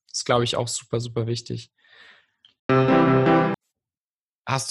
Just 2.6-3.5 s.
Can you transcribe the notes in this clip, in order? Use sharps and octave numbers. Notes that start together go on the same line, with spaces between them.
C3
E3 G3 C4
C3
E3 G3 C4